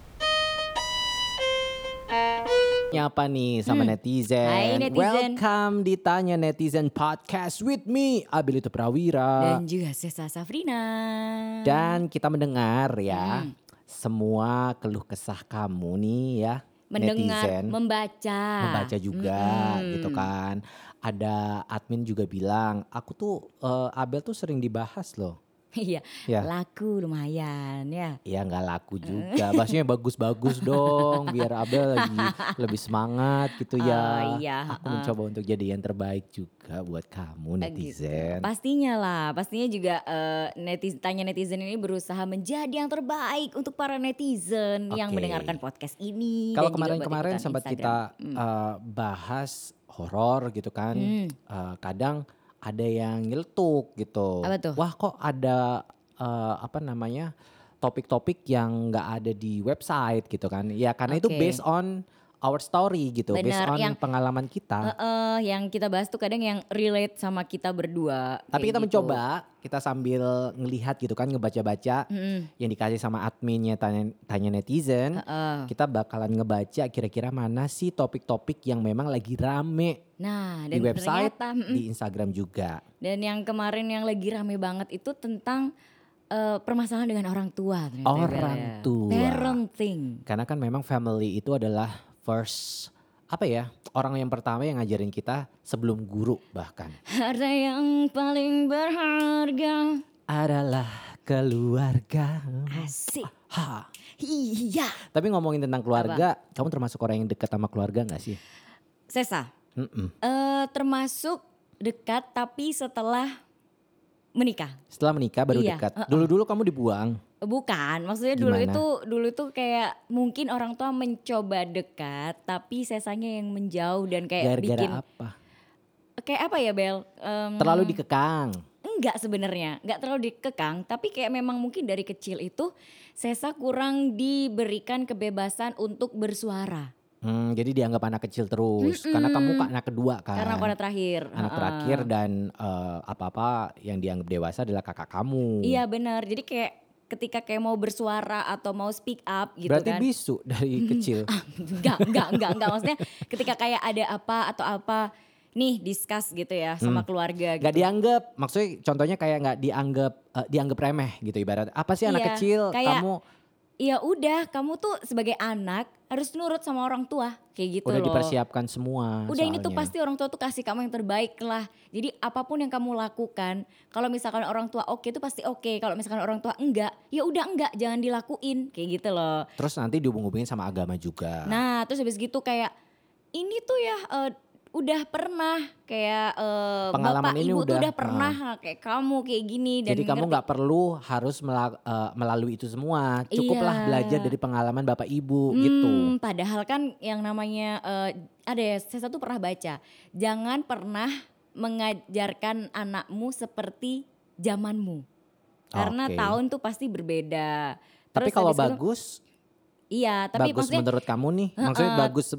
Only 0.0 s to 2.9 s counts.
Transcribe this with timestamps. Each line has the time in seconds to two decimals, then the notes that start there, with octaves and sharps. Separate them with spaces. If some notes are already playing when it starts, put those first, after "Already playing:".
0.20 D#5
0.75 B5
1.40 C5
2.09 A#3
2.47 B4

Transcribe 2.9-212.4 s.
nyapa nih sama netizen. Hai, netizen. Welcome di Tanya Netizen Podcast with me, Abilito Prawira. Dan juga Sesa Safrina. Dan kita mendengar ya Hmm. semua keluh kesah kamu nih ya. mendengar, netizen. membaca. membaca juga Mm-mm. gitu kan. Ada admin juga bilang, aku tuh eh, Abel tuh sering dibahas loh. Iya, Ya. laku lumayan ya. Ya nggak laku juga, bahasanya bagus-bagus dong, biar Abel lagi lebih semangat gitu ya. Oh, iya, Aku heeh. mencoba untuk jadi yang terbaik juga buat kamu netizen. Pastinya lah, pastinya juga eh, netizen, tanya netizen ini berusaha menjadi yang terbaik untuk para netizen yang Oke. mendengarkan podcast ini. Kalau kemarin-kemarin sempat Instagram. kita Hmm. eh, bahas horor gitu kan, Hmm. Eh, kadang ada yang nyeletuk gitu. Apa tuh? Wah kok ada eh, apa namanya topik-topik yang nggak ada di website gitu kan? Ya karena itu Oke. based on our story gitu, based Benar, on yang- pengalaman kita. Eh, eh, yang kita bahas tuh kadang yang relate sama kita berdua. Tapi kita gitu. mencoba, kita sambil ngelihat gitu kan, ngebaca-baca Mm-mm. yang dikasih sama adminnya tanya, tanya netizen. Heeh. Kita bakalan ngebaca kira-kira mana sih topik-topik yang memang lagi rame Nah, di website, ternyata, mm-mm. di Instagram juga. dan yang kemarin yang lagi rame banget itu tentang eh, permasalahan dengan orang tua. ternyata, Orang ya. tua. Parenting. Karena kan memang family itu adalah first apa ya orang yang pertama yang ngajarin kita sebelum guru bahkan Harta yang paling berharga. adalah keluarga. Asik. Ha. Iya. Tapi ngomongin tentang keluarga, kamu termasuk orang yang dekat sama keluarga nggak sih? Sesa, Mm-mm. eh termasuk dekat tapi setelah menikah. Setelah menikah baru Iya, dekat. uh-uh. Dulu-dulu kamu dibuang. Bukan, maksudnya dulu Gimana? itu dulu itu kayak mungkin orang tua mencoba dekat tapi sesanya yang menjauh dan kayak Gara-gara bikin apa? kayak apa ya Bel? Em, Terlalu dikekang. Enggak sebenarnya, enggak terlalu dikekang, tapi kayak memang mungkin dari kecil itu Sesa kurang diberikan kebebasan untuk bersuara. Hmm, jadi dianggap anak kecil terus. Karena kamu anak kedua kan. Karena aku anak terakhir. anak Heeh. terakhir dan eh, apa-apa yang dianggap dewasa adalah kakak kamu. Iya benar. Jadi kayak ketika kayak mau bersuara atau mau speak up gitu Berarti kan. bisu dari kecil. Enggak, enggak, enggak, enggak. Maksudnya ketika kayak ada apa atau apa nih discuss gitu ya sama keluarga gitu. Gak dianggap, maksudnya contohnya kayak nggak dianggap eh, dianggap remeh gitu ibarat. Apa sih anak Iya, kecil kayak kamu Ya udah, kamu tuh sebagai anak harus nurut sama orang tua kayak gitu udah loh. dipersiapkan semua. Udah ini tuh soalnya. pasti orang tua tuh kasih kamu yang terbaik lah. Jadi apa pun yang kamu lakukan, kalau misalkan orang tua oke itu pasti oke. Kalau misalkan orang tua enggak, ya udah enggak, jangan dilakuin kayak gitu loh. Terus nanti dihubung-hubungin sama agama juga. Nah, terus habis gitu kayak ini tuh ya eh, udah pernah kayak eh, Pengalaman bapak ini ibu tuh udah, udah pernah kayak kamu kayak gini dan Jadi kamu nggak perlu harus eh, melalui itu semua. Cukuplah Iya. belajar dari pengalaman bapak ibu gitu. Hmm, Padahal kan yang namanya eh, ada ya saya satu pernah baca, jangan pernah mengajarkan anakmu seperti zamanmu. Karena Oke. tahun tuh pasti berbeda. Tapi Terus kalau habis itu- bagus, iya, tapi bagus menurut kamu nih, maksudnya bagus